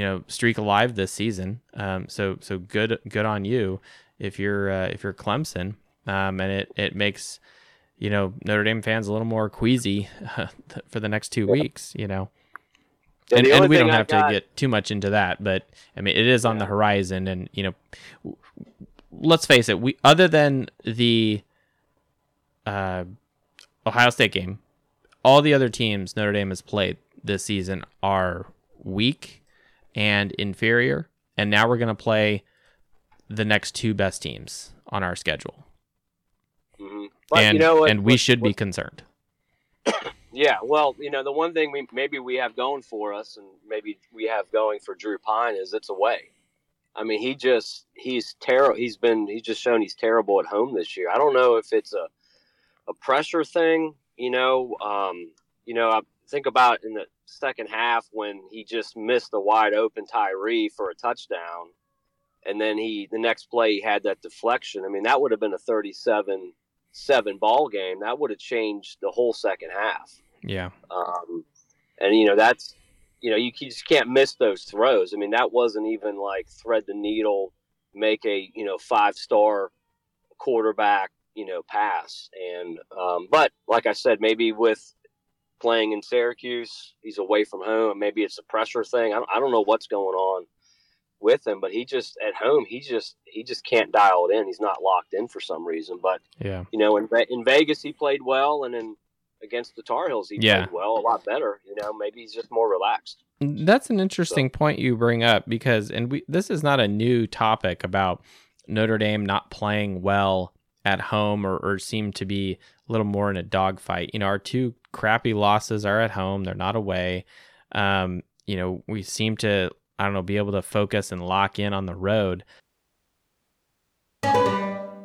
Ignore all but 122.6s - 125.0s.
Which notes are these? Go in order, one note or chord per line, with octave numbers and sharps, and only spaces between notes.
C#4
B4
G3